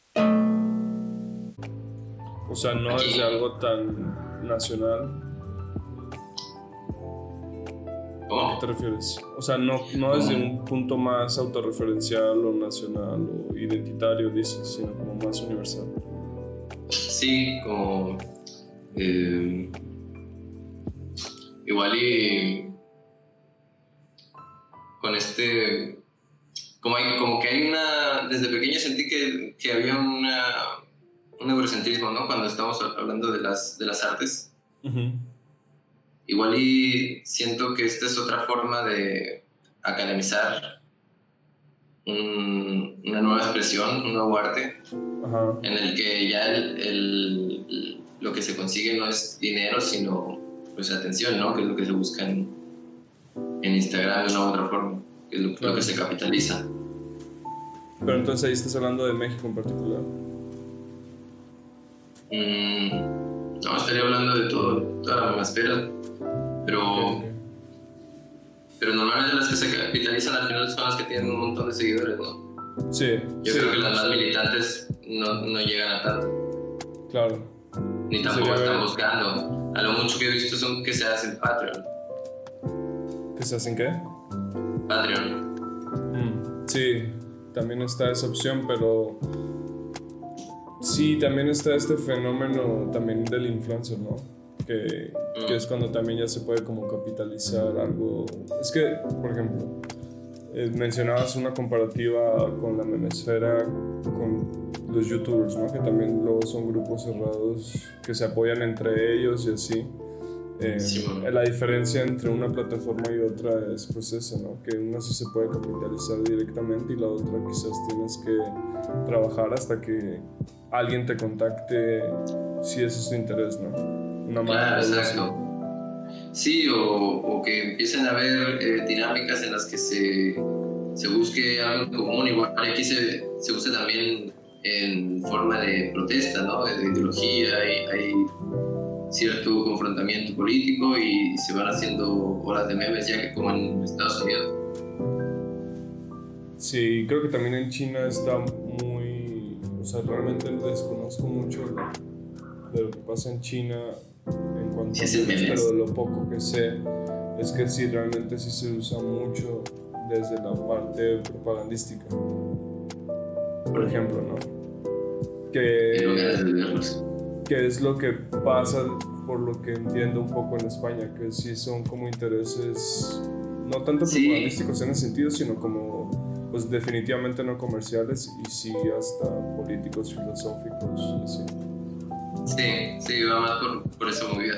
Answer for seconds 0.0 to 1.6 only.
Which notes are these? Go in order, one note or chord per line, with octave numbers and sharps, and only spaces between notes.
B1 F#2 A3 D#5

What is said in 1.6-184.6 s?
O sea, no es algo tan nacional. ¿Cómo? ¿A qué te refieres? O sea, no, no desde un punto más autorreferencial o nacional o identitario, dices, sino como más universal. Sí, como. Eh, igual y con este, como, hay, como que hay una, desde pequeño sentí que, que había una, un eurocentrismo, ¿no? Cuando estamos hablando de las, de las artes. Igual y siento que esta es otra forma de academizar una nueva expresión, un nuevo arte, en el que ya el, el, lo que se consigue no es dinero, sino pues atención, ¿no? Que es lo que se busca en, en Instagram de una u otra forma, que es lo, que se capitaliza. Pero entonces ahí estás hablando de México en particular. Mm, no, estaría hablando de todo, toda la esfera, pero, pero normalmente las que se capitalizan al final son las que tienen un montón de seguidores, ¿no? Sí. Yo creo que las más militantes no, no, llegan a tanto. Claro. Ni tampoco están buscando. A lo mucho que he visto son que se hacen Patreon. ¿Que se hacen qué? Patreon. Mm, sí, también está esa opción, pero sí, también está este fenómeno también del influencer, ¿no? Que, que, mm. es cuando también ya se puede como capitalizar algo. Es que, por ejemplo, eh, mencionabas una comparativa con la memesfera, con los youtubers, ¿no? Que también luego son grupos cerrados que se apoyan entre ellos y así. Eh, la diferencia entre una plataforma y otra es pues eso, ¿no? Que una sí se puede capitalizar directamente y la otra quizás tienes que trabajar hasta que alguien te contacte si ese es tu interés, ¿no? Una claro, exacto. Sí, o, o, que empiecen a haber eh, dinámicas en las que se, se busque algo común. Igual aquí se, se usa también en forma de protesta, ¿no? De, ideología. Hay, hay cierto confrontamiento político y se van haciendo horas de memes ya que como en Estados Unidos. Sí, creo que también en China está muy, o sea, realmente desconozco mucho de lo que pasa en China en cuanto a memes, pero lo poco que sé es que sí, realmente sí se usa mucho desde la parte propagandística. Por ejemplo, ¿no? Que que es lo que pasa, por lo que entiendo un poco en España, que sí son como intereses, no tanto propagandísticos en ese sentido, sino como pues definitivamente no comerciales y sí hasta políticos, filosóficos así. Sí, sí, va más por, por esa movida.